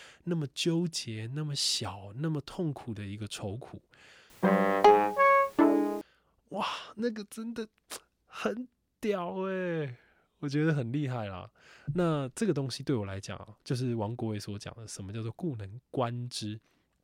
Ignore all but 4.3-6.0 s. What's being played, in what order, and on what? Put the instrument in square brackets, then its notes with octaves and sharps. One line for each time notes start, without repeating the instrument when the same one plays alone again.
[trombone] G2 [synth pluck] F#3 G3 C5
[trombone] G#2 [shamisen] G#4
[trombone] C#5
[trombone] G#3 [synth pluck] D4 E4 A4